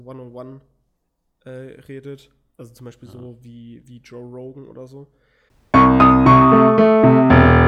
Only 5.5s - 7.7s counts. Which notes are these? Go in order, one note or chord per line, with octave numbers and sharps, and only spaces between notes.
C2 C#6
C2 D#6
C3 C#6
A3
A3
C3
E1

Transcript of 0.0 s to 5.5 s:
One-on-One -on -one, äh, redet. Also zum Beispiel ja. so wie, wie Joe Rogan oder so.